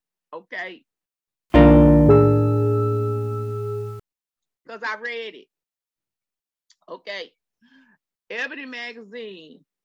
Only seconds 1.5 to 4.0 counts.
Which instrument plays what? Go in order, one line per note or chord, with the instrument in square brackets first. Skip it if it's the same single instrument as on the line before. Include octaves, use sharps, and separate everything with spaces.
[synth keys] B1 D#3 [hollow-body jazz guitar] A#3 D4 F4
[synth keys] A2 G#4 E6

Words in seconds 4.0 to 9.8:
Because I read it. Okay. Ebony magazine